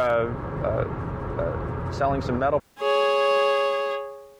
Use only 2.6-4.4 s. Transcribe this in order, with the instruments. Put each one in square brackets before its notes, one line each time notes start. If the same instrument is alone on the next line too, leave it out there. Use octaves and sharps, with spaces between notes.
[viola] G#4 C#5